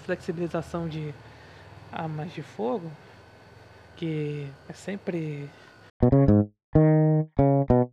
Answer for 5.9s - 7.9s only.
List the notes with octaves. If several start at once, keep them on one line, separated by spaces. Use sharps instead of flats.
B2
C#3
G#2
D#3
C#3
B2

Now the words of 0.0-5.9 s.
flexibilização de armas de fogo, que é sempre